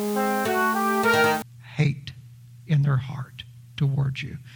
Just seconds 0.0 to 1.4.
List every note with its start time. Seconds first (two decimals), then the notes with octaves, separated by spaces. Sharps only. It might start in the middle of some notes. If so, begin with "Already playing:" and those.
Already playing: G#3
0.15 C4
0.45 A3 F#4
0.74 G4
1.03 A3 A#4
1.14 D#3
1.24 D#3